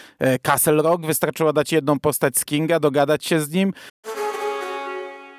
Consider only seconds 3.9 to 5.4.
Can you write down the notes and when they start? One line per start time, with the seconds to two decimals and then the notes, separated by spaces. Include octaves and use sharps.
4.05 A4
4.15 C#4 G#4
4.33 G4
4.38 G#4
4.60 F#4